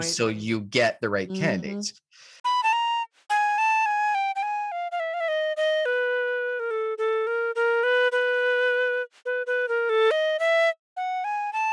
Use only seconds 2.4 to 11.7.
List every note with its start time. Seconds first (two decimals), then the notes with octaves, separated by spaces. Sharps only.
2.45 B5
2.63 A5
2.73 A#5
3.30 G#5
3.58 A5
3.86 G#5
4.15 G5
4.36 G5
4.43 G#5
4.72 F5
4.92 F5
5.00 E5
5.14 F5
5.20 E5
5.28 D#5
5.57 D#5
5.86 B4
6.60 A#4
6.71 A4
6.98 A4
7.27 A#4
7.55 A#4
7.83 B4
8.12 B4
9.26 B4
9.47 B4
9.68 A#4
9.89 A4
10.11 D#5
10.39 E5
10.97 F#5
11.24 G#5
11.53 A5